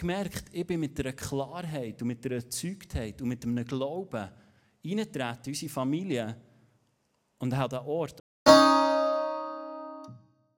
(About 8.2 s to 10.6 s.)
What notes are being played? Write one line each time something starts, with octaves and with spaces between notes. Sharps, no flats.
C#4 D#4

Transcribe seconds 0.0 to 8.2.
gemerkt, ich bin mit einer Klarheit und mit einer Erzeugtheit und mit einem Glauben eingetreten in unsere Familie und habe den Ort